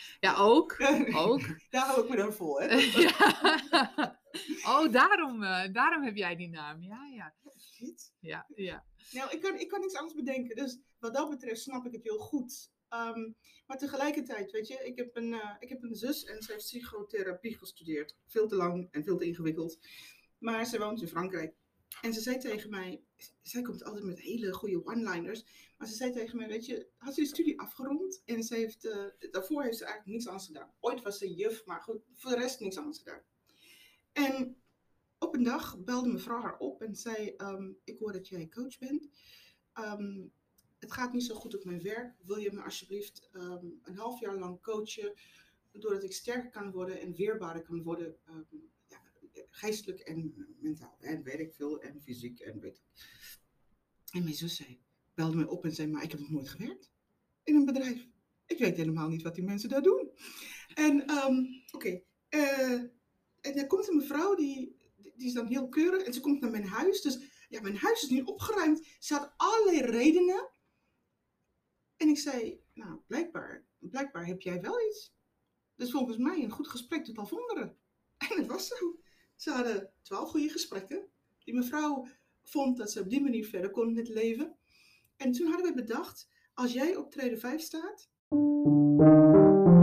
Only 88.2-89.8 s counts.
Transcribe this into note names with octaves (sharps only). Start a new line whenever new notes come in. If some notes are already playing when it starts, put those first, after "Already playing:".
D4
D3
D#3
G3
F3